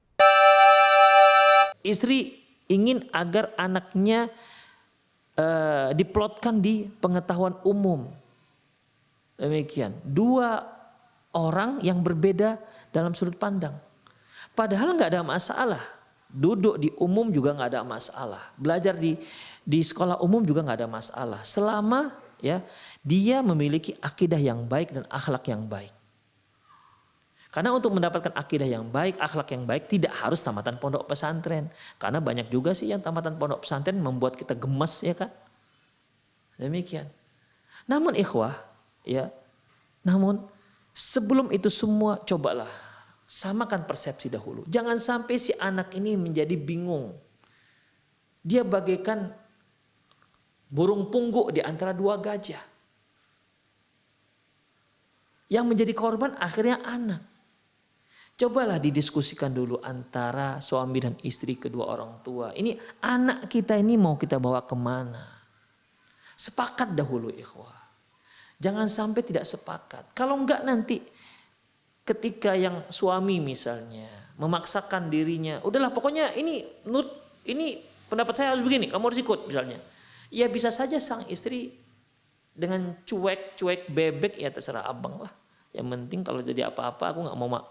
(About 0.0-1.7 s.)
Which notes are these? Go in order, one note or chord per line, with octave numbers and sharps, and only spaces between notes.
D5 G5 E6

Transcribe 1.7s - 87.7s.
Istri ingin agar anaknya uh, diplotkan di pengetahuan umum. Demikian. Dua orang yang berbeda dalam sudut pandang. Padahal nggak ada masalah. Duduk di umum juga nggak ada masalah. Belajar di di sekolah umum juga nggak ada masalah. Selama ya dia memiliki akidah yang baik dan akhlak yang baik. Karena untuk mendapatkan akidah yang baik, akhlak yang baik tidak harus tamatan pondok pesantren. Karena banyak juga sih yang tamatan pondok pesantren membuat kita gemes ya kan. Demikian. Namun ikhwah, ya. Namun sebelum itu semua cobalah samakan persepsi dahulu. Jangan sampai si anak ini menjadi bingung. Dia bagaikan burung pungguk di antara dua gajah. Yang menjadi korban akhirnya anak. Cobalah didiskusikan dulu antara suami dan istri kedua orang tua. Ini anak kita ini mau kita bawa ke mana? Sepakat dahulu ikhwah. Jangan sampai tidak sepakat. Kalau enggak nanti ketika yang suami misalnya memaksakan dirinya, udahlah pokoknya ini nut ini pendapat saya harus begini, kamu harus ikut misalnya. Ya bisa saja sang istri dengan cuek-cuek bebek ya terserah abang lah. Yang penting kalau jadi apa-apa aku nggak mau